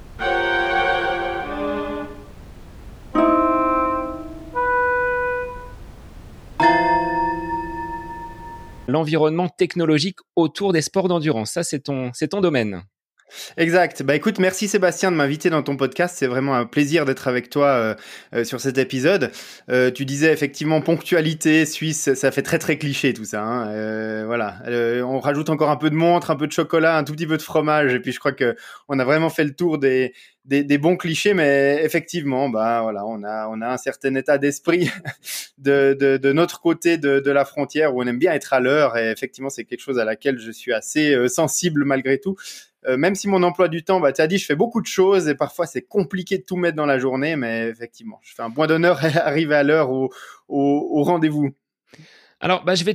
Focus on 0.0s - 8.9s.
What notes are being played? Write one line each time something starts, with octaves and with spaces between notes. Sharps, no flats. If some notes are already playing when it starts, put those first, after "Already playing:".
F3 G4 A#4 C#5 F#5 G5
G#3 D4
C4 D#4 E4
B4
E3 F3 C5 A#5 A6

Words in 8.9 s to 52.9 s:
l'environnement technologique autour des sports d'endurance. Ça, c'est ton, c'est ton domaine. Exact. Bah écoute, merci Sébastien de m'inviter dans ton podcast. C'est vraiment un plaisir d'être avec toi euh, euh, sur cet épisode. Euh, tu disais effectivement ponctualité suisse, ça fait très très cliché tout ça. Hein. voilà. on rajoute encore un peu de montre, un peu de chocolat, un tout petit peu de fromage, et puis je crois que on a vraiment fait le tour des, des, bons clichés, mais effectivement, bah voilà, on a on a un certain état d'esprit de, de, notre côté de, la frontière où on aime bien être à l'heure, et effectivement, c'est quelque chose à laquelle je suis assez sensible malgré tout. Euh, même si mon emploi du temps, bah, tu as dit, je fais beaucoup de choses et parfois c'est compliqué de tout mettre dans la journée, mais effectivement, je fais un point d'honneur à arriver à l'heure au, au, rendez-vous. Alors, bah, je vais